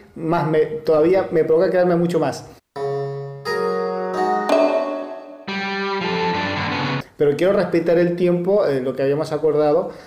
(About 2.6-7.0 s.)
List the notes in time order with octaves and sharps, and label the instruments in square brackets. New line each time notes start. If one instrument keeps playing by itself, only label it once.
[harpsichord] C#3
[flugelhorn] F#3 [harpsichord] G#4 A#4 G#5
[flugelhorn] G#3 [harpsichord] D#4 F#4
[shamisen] D4 E5 [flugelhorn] C#5
[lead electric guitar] G3
F3 A4
G2 D4
D#2 D3
C#3 B3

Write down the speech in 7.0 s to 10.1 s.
Pero quiero respetar el tiempo, eh, lo que habíamos acordado.